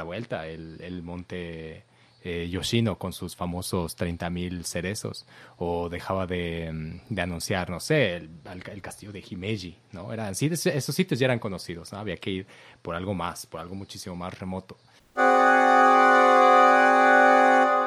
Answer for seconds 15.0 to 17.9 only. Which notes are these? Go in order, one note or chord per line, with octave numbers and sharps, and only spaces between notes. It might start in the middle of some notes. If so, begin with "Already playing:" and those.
C4 F#4 G#4 D5 F#5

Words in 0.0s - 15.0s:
vuelta el, el monte eh, Yoshino con sus famosos 30.000 cerezos o dejaba de, de, anunciar no sé el, el, castillo de Himeji no eran sí esos sitios ya eran conocidos ¿no? había que ir por algo más por algo muchísimo más remoto